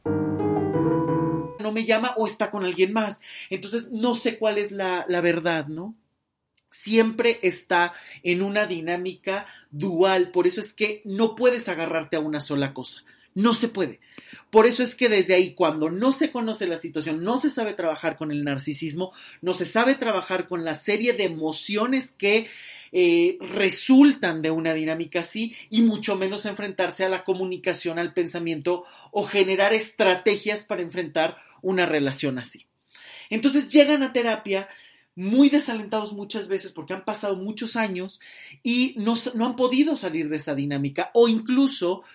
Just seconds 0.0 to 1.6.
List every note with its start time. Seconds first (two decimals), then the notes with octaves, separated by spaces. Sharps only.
0.05 G#1 G2 D#3 A#4
0.39 G#1 G2 D#3 G#4
0.56 G4
0.73 D#2 C#3 E3 B4
0.85 A#4
0.91 B4
1.08 D#2 C#3 E3 B4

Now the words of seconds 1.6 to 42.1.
no me llama o está con alguien más. Entonces no sé cuál es la, la verdad, ¿no? Siempre está en una dinámica dual. Por eso es que no puedes agarrarte a una sola cosa. No se puede. Por eso es que desde ahí, cuando no se conoce la situación, no se sabe trabajar con el narcisismo, no se sabe trabajar con la serie de emociones que eh, resultan de una dinámica así y mucho menos enfrentarse a la comunicación, al pensamiento o generar estrategias para enfrentar una relación así. Entonces llegan a terapia muy desalentados muchas veces porque han pasado muchos años y no, han podido salir de esa dinámica o incluso